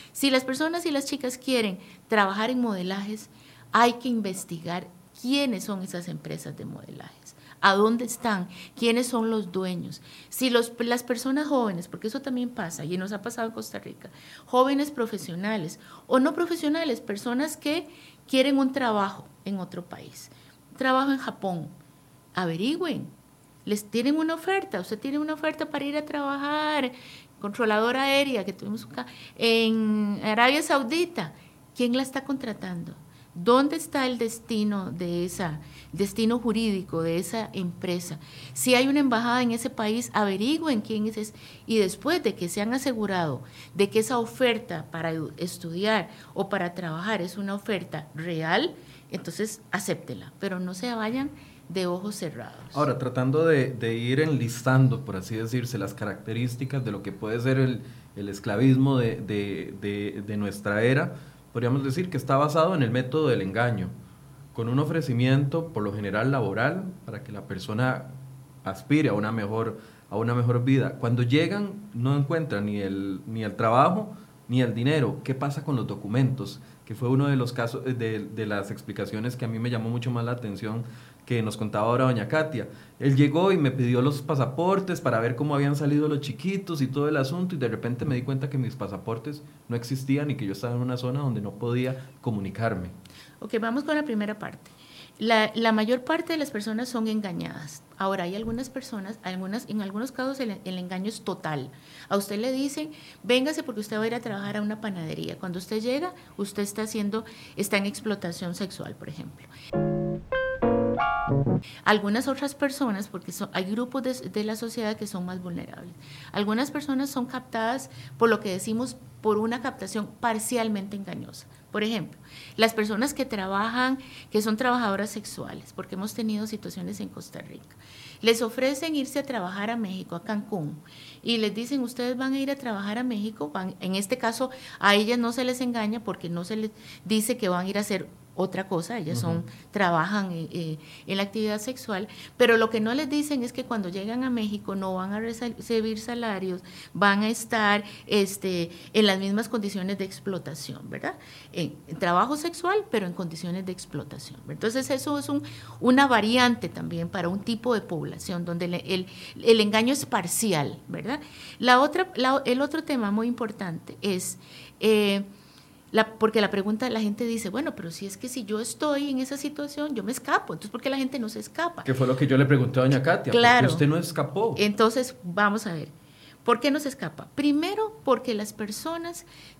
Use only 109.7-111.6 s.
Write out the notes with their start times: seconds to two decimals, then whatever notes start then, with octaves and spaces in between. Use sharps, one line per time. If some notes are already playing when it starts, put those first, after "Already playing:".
109.73 D#3 G#3 F4 C#5
110.32 C5 G6
110.62 A2 A#3 C#4 E4 B4 C#5
110.97 F5 F#5 G#5 C#6 D6 F6
111.27 D2 A#2 C#3
111.46 A#2 D3 D#3 F#3 B3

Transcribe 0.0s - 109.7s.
Si las personas y las chicas quieren trabajar en modelajes, hay que investigar quiénes son esas empresas de modelajes, a dónde están, quiénes son los dueños. Si los, las personas jóvenes, porque eso también pasa y nos ha pasado en Costa Rica, jóvenes profesionales o no profesionales, personas que quieren un trabajo en otro país, trabajo en Japón, averigüen. Les tienen una oferta, usted tiene una oferta para ir a trabajar controladora aérea que tuvimos acá, en Arabia Saudita, ¿quién la está contratando? ¿Dónde está el destino de esa destino jurídico de esa empresa? Si hay una embajada en ese país, averigüen quién es ese, y después de que se han asegurado de que esa oferta para estudiar o para trabajar es una oferta real, entonces acéptela, pero no se vayan de ojos cerrados. Ahora, tratando de, ir enlistando, por así decirse, las características de lo que puede ser el, esclavismo de, de nuestra era, podríamos decir que está basado en el método del engaño, con un ofrecimiento por lo general laboral para que la persona aspire a una mejor, a una mejor vida. Cuando llegan no encuentran ni el, ni el trabajo ni el dinero. ¿Qué pasa con los documentos? Que fue uno de los casos, de, de las explicaciones que a mí me llamó mucho más la atención que nos contaba ahora doña Katia. Él llegó y me pidió los pasaportes para ver cómo habían salido los chiquitos y todo el asunto y de repente me di cuenta que mis pasaportes no existían y que yo estaba en una zona donde no podía comunicarme. Ok, vamos con la primera parte. La, mayor parte de las personas son engañadas. Ahora, hay algunas personas, algunas, en algunos casos el, engaño es total. A usted le dicen, véngase porque usted va a ir a trabajar a una panadería. Cuando usted llega, usted está haciendo, está en explotación sexual, por ejemplo.